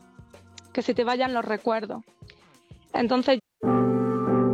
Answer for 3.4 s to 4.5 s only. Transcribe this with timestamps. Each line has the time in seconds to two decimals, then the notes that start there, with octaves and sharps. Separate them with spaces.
3.62 B2 G3 C4 G4 A4
4.26 B2 G3 C4 G4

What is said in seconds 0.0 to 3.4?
Que se te vayan los recuerdos. Entonces